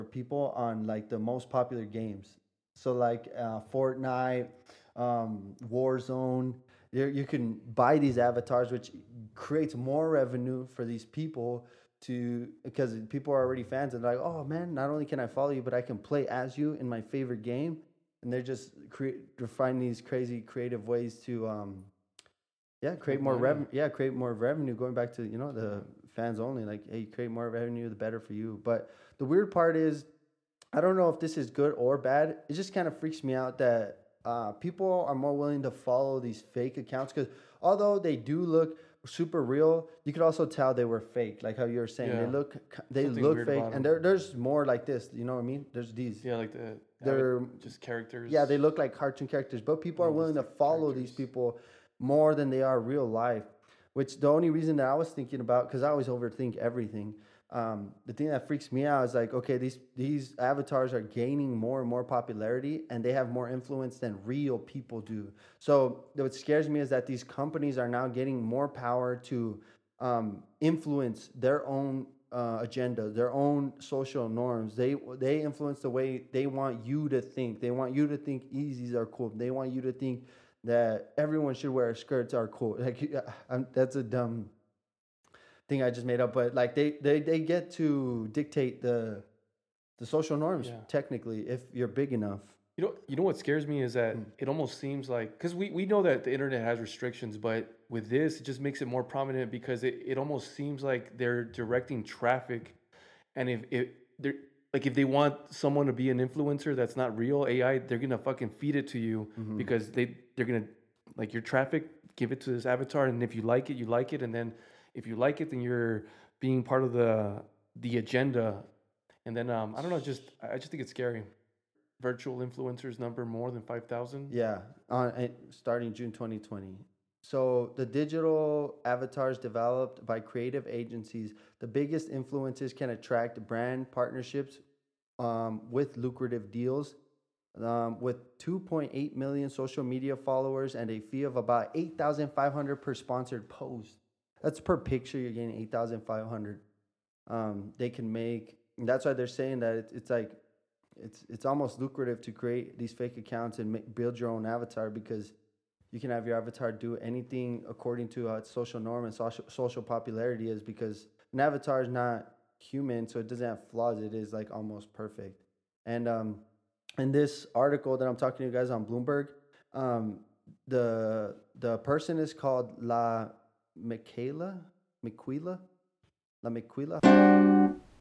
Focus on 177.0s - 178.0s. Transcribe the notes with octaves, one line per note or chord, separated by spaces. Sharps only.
G3 C4 D4 F#4 F#5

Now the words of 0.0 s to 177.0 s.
people on like the most popular games. So like uh, Fortnite, um, Warzone, you you can buy these avatars, which creates more revenue for these people to because people are already fans and they're like, oh man, not only can I follow you, but I can play as you in my favorite game. And they're just create to find these crazy creative ways to um, yeah, create more revenue. Yeah, create more revenue. Going back to you know the fans only, like hey, create more revenue, the better for you. But the weird part is, I don't know if this is good or bad. It just kind of freaks me out that uh, people are more willing to follow these fake accounts because although they do look super real, you could also tell they were fake. Like how you were saying, Yeah. they look they Something look fake, and there there's more like this. You know what I mean? There's these. Yeah, like the They're- just characters. Yeah, they look like cartoon characters, but people are willing to follow these people more than they are real life. Which the only reason that I was thinking about, because I always overthink everything. Um, the thing that freaks me out is like, okay, these these avatars are gaining more and more popularity, and they have more influence than real people do. So what scares me is that these companies are now getting more power to um, influence their own uh, agenda, their own social norms. They they influence the way they want you to think. They want you to think Yeezys are cool. They want you to think that everyone should wear skirts are cool. Like I'm, that's a dumb thing I just made up, but like they they they get to dictate the the social norms Yeah. technically if you're big enough. You know, you know what scares me is that hmm. it almost seems like because we, we know that the internet has restrictions, but with this, it just makes it more prominent because it, it almost seems like they're directing traffic, and if it they're like if they want someone to be an influencer that's not real AI, they're gonna fucking feed it to you mm-hmm. because they they're gonna like your traffic, give it to this avatar, and if you like it, you like it, and then if you like it, then you're being part of the the agenda, and then um I don't know, just I just think it's scary virtual influencers number more than 5000 Yeah, on uh, starting June 2020. So the digital avatars developed by creative agencies, the biggest influencers can attract brand partnerships um, with lucrative deals. Um, with 2.8 million social media followers and a fee of about 8,500 per sponsored post. That's per picture. You're getting 8,500. Um, they can make. That's why they're saying that it's, it's like it's it's almost lucrative to create these fake accounts and make, build your own avatar because you can have your avatar do anything according to uh, social norm and social social popularity is because an avatar is not human, so it doesn't have flaws. It is like almost perfect. And um, in this article that I'm talking to you guys on Bloomberg, um, the the person is called La Michaela Miquela La Miquela.